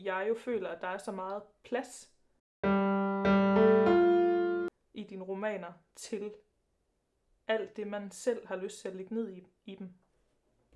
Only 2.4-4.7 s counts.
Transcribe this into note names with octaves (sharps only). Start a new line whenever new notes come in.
G3
G3
A3
F4